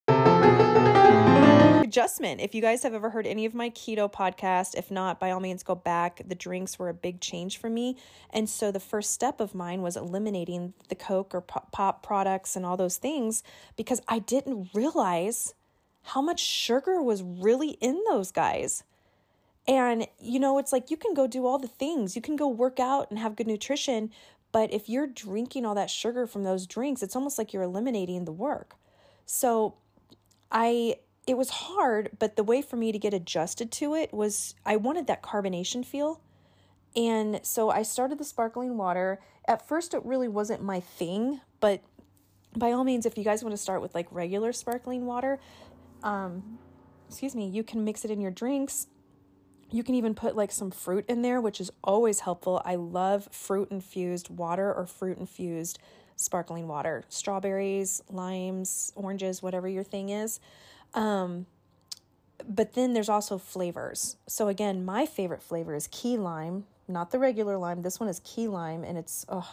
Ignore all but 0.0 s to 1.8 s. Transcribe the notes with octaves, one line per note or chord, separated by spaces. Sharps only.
C3 A4
F3 A4
B2 G#4
A4
B2 A4
G#4
G4
A2 G#4
F3 C4
C#4
A2 D4
F3 D#4